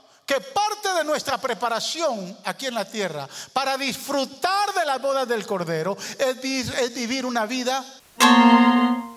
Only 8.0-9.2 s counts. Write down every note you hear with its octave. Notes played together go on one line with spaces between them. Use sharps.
A#3 B3 C5 C#5 A5 A#5 C6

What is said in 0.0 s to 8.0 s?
que parte de nuestra preparación aquí en la tierra para disfrutar de las bodas del Cordero es, vivir una vida